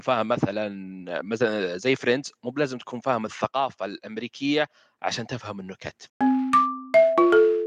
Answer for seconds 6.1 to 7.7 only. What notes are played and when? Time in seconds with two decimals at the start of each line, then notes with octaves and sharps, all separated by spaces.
6.21 C4
6.53 D6
6.94 E5
7.18 F4
7.32 A4